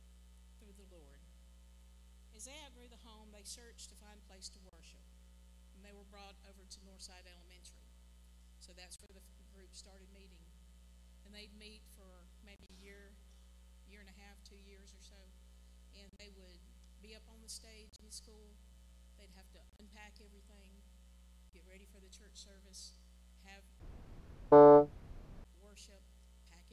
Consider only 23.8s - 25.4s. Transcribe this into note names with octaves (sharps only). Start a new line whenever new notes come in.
D3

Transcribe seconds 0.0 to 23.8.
through the Lord. As they outgrew the home, they searched to find a place to worship, and they were brought over to Northside Elementary. So that's where the group started meeting, and they'd meet for maybe a year, year and a half, two years or so, and they would be up on the stage in school. They'd have to unpack everything, get ready for the church service, have